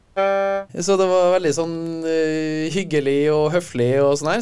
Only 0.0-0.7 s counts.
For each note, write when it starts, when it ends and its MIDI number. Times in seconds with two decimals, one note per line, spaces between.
0.17 0.58 55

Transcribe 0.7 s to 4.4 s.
Så det var veldig sånn uh, hyggelig og høflig og sånn her.